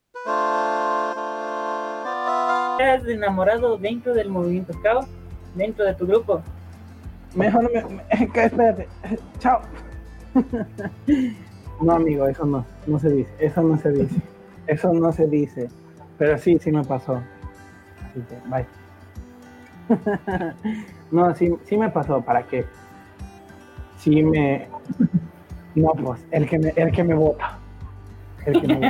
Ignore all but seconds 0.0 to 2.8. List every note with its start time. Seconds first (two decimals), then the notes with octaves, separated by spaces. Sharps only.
0.15 B4
0.26 A3 D4 F4 C5
1.15 A3 D4 F4
2.04 B3 F4 D5
2.27 E5
2.49 F5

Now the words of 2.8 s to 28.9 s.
has enamorado dentro del movimiento Scout? ¿Dentro de tu grupo? Mejor me, espérate. Chao. No, amigo, eso no, no se dice. Eso no se dice. Eso no se dice. Pero sí, sí me pasó. Así que, bye. No, sí, sí me pasó. ¿Para qué? Sí me. No, pues, el que me, el que me vota. El que me